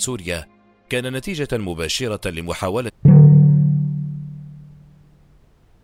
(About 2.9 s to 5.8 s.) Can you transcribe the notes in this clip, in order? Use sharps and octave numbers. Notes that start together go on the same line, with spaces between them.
D3 F#3